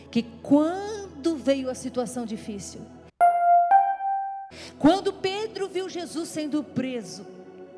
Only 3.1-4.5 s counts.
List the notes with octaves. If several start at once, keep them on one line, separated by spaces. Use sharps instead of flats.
F5
G5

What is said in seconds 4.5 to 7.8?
quando Pedro viu Jesus sendo preso